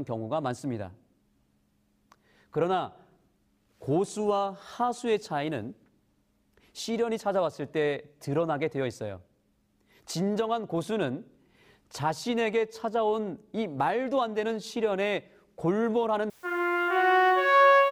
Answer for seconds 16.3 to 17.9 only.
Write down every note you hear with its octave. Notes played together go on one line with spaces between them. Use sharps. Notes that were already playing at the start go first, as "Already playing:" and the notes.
F4
F#4
C#5